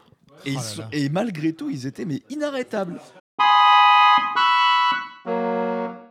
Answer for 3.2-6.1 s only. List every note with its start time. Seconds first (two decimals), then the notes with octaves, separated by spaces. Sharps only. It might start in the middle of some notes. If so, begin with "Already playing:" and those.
3.39 G#5 B5 C6 D#6
4.36 B5 C#6 E6 F#6
5.26 F#3 A#3